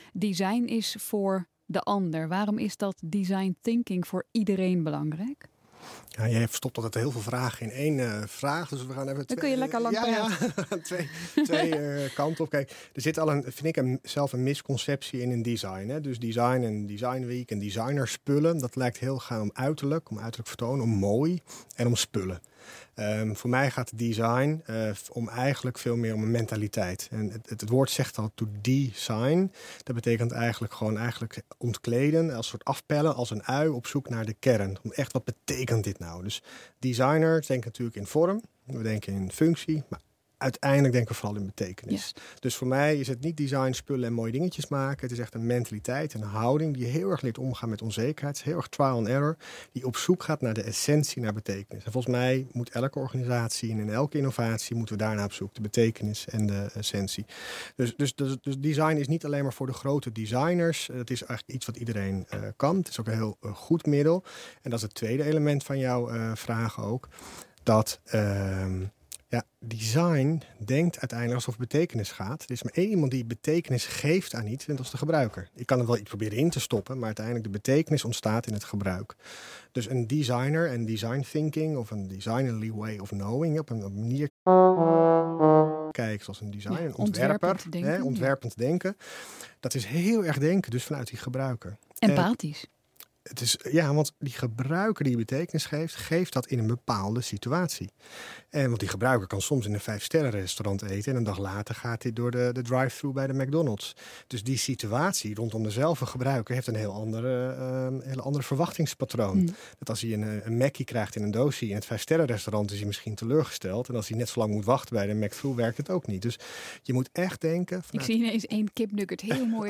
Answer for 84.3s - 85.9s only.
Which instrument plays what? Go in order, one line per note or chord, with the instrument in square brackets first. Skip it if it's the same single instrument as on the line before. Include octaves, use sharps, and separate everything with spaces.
[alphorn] F#3
E3
D#3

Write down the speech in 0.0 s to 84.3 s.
Design is voor de ander. Waarom is dat design thinking voor iedereen belangrijk? Ja, jij verstopt altijd heel veel vragen in één uh, vraag. Dus we gaan even. Dan twee, kun je lekker lang ja, ja, twee twee uh, kanten op. Kijk, er zit al een, vind ik een, zelf een misconceptie in een design. Hè? Dus design en design week en designer spullen. Dat lijkt heel gaan om uiterlijk, om uiterlijk vertoon, om mooi en om spullen. Um, voor mij gaat design uh, om eigenlijk veel meer om een mentaliteit. En het, het, woord zegt al to design. Dat betekent eigenlijk gewoon eigenlijk ontkleden, als soort afpellen, als een ui op zoek naar de kern. Om echt wat betekent dit nou? Dus designers denken natuurlijk in vorm, we denken in functie, maar uiteindelijk denken we vooral in betekenis. Dus voor mij is het niet design, spullen en mooie dingetjes maken. Het is echt een mentaliteit, een houding die heel erg leert omgaan met onzekerheid. heel erg trial and error. Die op zoek gaat naar de essentie, naar betekenis. En volgens mij moet elke organisatie en in elke innovatie moeten we daarna op zoek. De betekenis en de essentie. Dus, dus, dus, dus design is niet alleen maar voor de grote designers. Het is eigenlijk iets wat iedereen uh, kan. Het is ook een heel uh, goed middel. En dat is het tweede element van jouw uh, vraag ook. Dat... Uh, Ja, design denkt uiteindelijk alsof het betekenis gaat. Er is maar één iemand die betekenis geeft aan iets en dat is de gebruiker. Ik kan er wel iets proberen in te stoppen, maar uiteindelijk de betekenis ontstaat in het gebruik. Dus een designer en design thinking of een designerly way of knowing, op een, manier